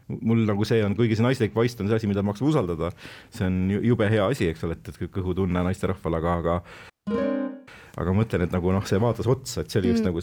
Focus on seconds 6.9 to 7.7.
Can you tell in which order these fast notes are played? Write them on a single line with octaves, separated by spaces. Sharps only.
G#3 A#4 C4 C#5 D4